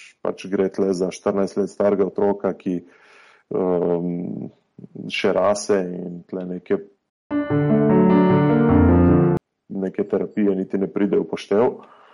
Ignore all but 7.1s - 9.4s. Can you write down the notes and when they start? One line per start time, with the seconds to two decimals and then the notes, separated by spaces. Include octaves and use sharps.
7.31 D4
7.50 D3
7.70 A3
7.89 F#3
8.10 D4
8.30 D3
8.49 A#3
8.69 F2
8.88 F3
9.08 D3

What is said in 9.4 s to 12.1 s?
neke terapije niti ne pride v poštev.